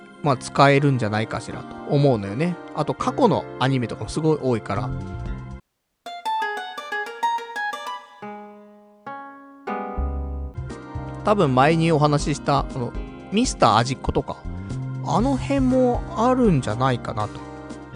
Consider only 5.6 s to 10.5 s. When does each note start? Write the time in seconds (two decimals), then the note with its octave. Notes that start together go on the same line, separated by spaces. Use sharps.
6.06 F5
6.25 A5
6.42 G#4
6.57 F#5
6.78 D5
6.92 G#4
7.06 A#4
7.23 A#5
7.38 A#4
7.56 G#5
7.73 D5
7.87 B5
8.22 G#3
9.06 C#4
9.67 G3 G#3 B3
9.97 C#2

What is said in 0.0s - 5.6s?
まあ、使えるんじゃないかしらと思うのよね。あと過去のアニメとかもすごい多いから、